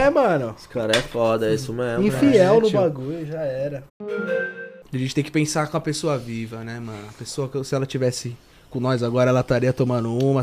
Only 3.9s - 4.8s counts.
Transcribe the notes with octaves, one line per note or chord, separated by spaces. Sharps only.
G#3
A#4
F#3
C5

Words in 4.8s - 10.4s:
A gente tem que pensar com a pessoa viva, né, mano? A pessoa que se ela tivesse com nós agora, ela estaria tomando uma.